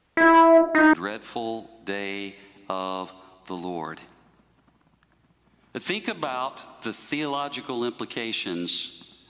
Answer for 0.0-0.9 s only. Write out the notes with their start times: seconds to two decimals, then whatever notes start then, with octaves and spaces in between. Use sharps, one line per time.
0.17 E4
0.75 D#4